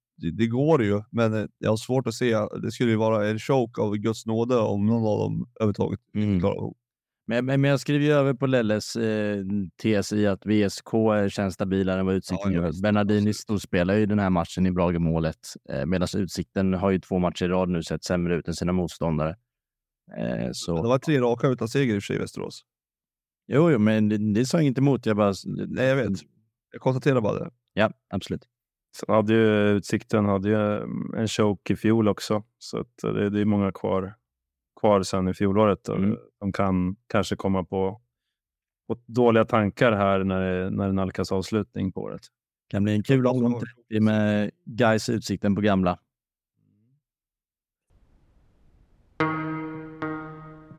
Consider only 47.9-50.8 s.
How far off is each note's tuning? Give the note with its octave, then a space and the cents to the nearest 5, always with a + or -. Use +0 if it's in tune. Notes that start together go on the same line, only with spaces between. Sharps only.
D#3 +20
D#3 +0